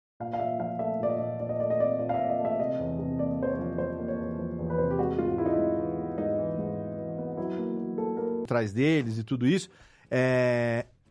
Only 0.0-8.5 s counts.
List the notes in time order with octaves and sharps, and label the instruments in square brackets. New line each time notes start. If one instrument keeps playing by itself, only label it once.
[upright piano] A#2 F5
F5
A#2 E5
F3 F5
A3 E5
A#2 D5
D#5
A#2
A#2 D5
D#5
A3 D5
D#5
C4 D5
A#2 D5
F5
E5
A#2
D#5
A3
E5
C3 D#5
E2
C3
A#3 D5
E2 C5
C#5
F3
F3 C5
A#3
C#5
E2
F3
E2
B4
C3 C5
G4
G#3 F#4
G#2 F4
G#3 E4
D#4
E4
G#2
E3
B3
G#2 D#4
E3
G#2
E3
E3
B3
F#3 E4
A#3
F#3
A#3 A4
A#3 A#4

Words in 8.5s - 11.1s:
trás deles e tudo isso. É,